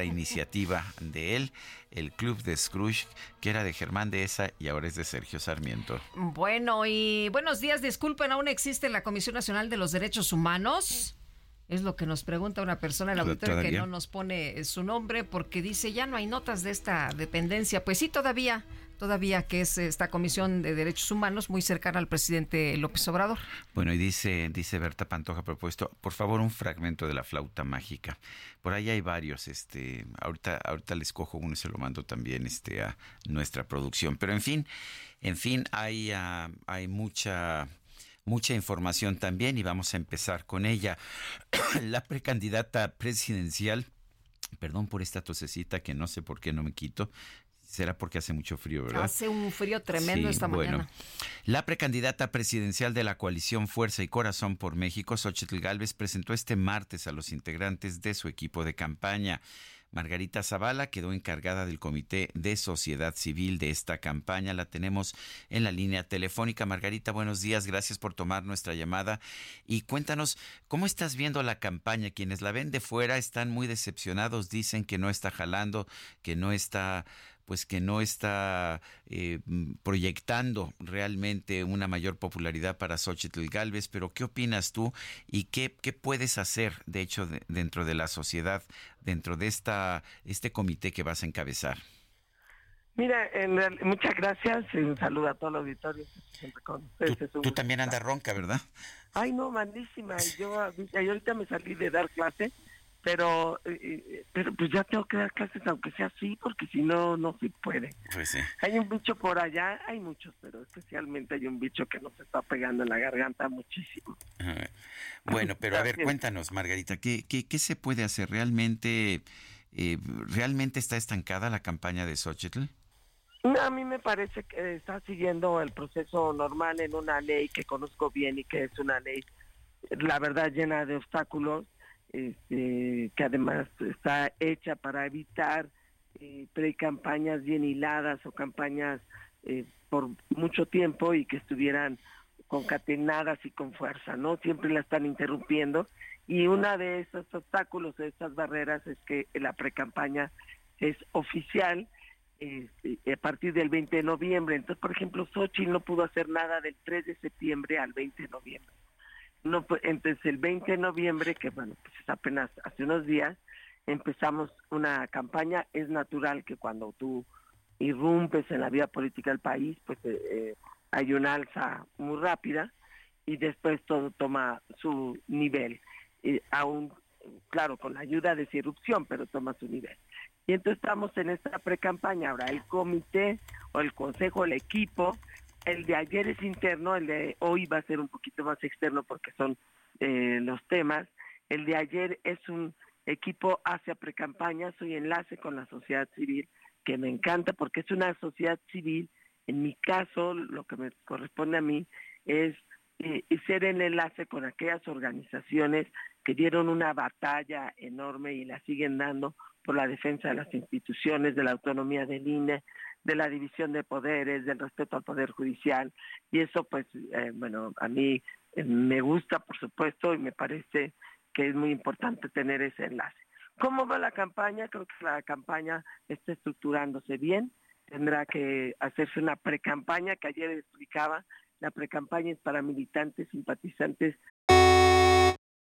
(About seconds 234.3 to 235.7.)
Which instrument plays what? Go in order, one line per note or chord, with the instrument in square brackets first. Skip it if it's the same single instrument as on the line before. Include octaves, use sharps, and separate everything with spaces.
[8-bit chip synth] F2 F#4 F#5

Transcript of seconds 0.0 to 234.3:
iniciativa de él, el Club de Scrooge, que era de Germán de esa y ahora es de Sergio Sarmiento. Bueno, y buenos días. Disculpen, ¿aún existe la Comisión Nacional de los Derechos Humanos? Es lo que nos pregunta una persona en el auditorio que ¿Todavía? no nos pone eh, su nombre porque dice ya no hay notas de esta dependencia. Pues sí, todavía, todavía que es esta Comisión de Derechos Humanos muy cercana al presidente López Obrador. Bueno, y dice, dice Berta Pantoja propuesto, por favor, un fragmento de la flauta mágica. Por ahí hay varios, este, ahorita, ahorita les cojo uno y se lo mando también este, a nuestra producción. Pero en fin, en fin, hay, ah, hay mucha mucha información también y vamos a empezar con ella. La precandidata presidencial, perdón por esta tosecita que no sé por qué no me quito, Será porque hace mucho frío, ¿verdad? Hace un frío tremendo esta mañana. La precandidata presidencial de la coalición Fuerza y Corazón por México, Xochitl Gálvez, presentó este martes a los integrantes de su equipo de campaña. Margarita Zavala quedó encargada del Comité de Sociedad Civil de esta campaña. La tenemos en la línea telefónica. Margarita, buenos días. Gracias por tomar nuestra llamada. Y cuéntanos, ¿cómo estás viendo la campaña? Quienes la ven de fuera están muy decepcionados. Dicen que no está jalando, que no está pues que no está eh, proyectando realmente una mayor popularidad para Xochitl Galvez, pero ¿qué opinas tú y qué, qué puedes hacer, de hecho, dentro de la sociedad, dentro de esta este comité que vas a encabezar? Mira, en muchas gracias y un saludo a todo el auditorio. Tú, también andas ronca, ¿verdad? Ay, no, malísima. Yo, ahorita me salí de dar clase, pero, eh, eh, pero pues ya tengo que dar clases aunque sea así, porque si no, no se puede. Pues sí. Hay un bicho por allá, hay muchos, pero especialmente hay un bicho que nos está pegando en la garganta muchísimo. Bueno, pero a ver, cuéntanos, Margarita, ¿qué, qué, qué se puede hacer realmente? Eh, ¿Realmente está estancada la campaña de Xochitl? A mí me parece que está siguiendo el proceso normal en una ley que conozco bien y que es una ley, la verdad, llena de obstáculos, este, que además está hecha para evitar eh, pre-campañas bien hiladas o campañas eh, por mucho tiempo y que estuvieran concatenadas y con fuerza, ¿no? Siempre la están interrumpiendo y una de esos obstáculos, de estas barreras, es que la precampaña es oficial este, a partir del 20 de noviembre. Entonces, por ejemplo, Xochitl no pudo hacer nada del 3 de septiembre al 20 de noviembre. No, entonces, el 20 de noviembre, que bueno, pues es apenas hace unos días, empezamos una campaña. Es natural que cuando tú irrumpes en la vida política del país, pues eh, eh, hay una alza muy rápida y después todo toma su nivel aún, claro, con la ayuda de esa irrupción, pero toma su nivel. Y entonces estamos en esta pre-campaña. Ahora, el comité o el consejo, el equipo, el de ayer es interno, el de hoy va a ser un poquito más externo porque son eh, los temas. El de ayer es un equipo hacia pre-campaña, soy enlace con la sociedad civil, que me encanta porque es una sociedad civil. En mi caso, lo que me corresponde a mí es eh, ser el enlace con aquellas organizaciones que dieron una batalla enorme y la siguen dando por la defensa de las instituciones, de la autonomía del INE, de la división de poderes, del respeto al poder judicial. Y eso, pues, eh, bueno, a mí eh, me gusta, por supuesto, y me parece que es muy importante tener ese enlace. ¿Cómo va la campaña? Creo que la campaña está estructurándose bien. Tendrá que hacerse una pre-campaña que ayer explicaba la precampaña es para militantes, simpatizantes,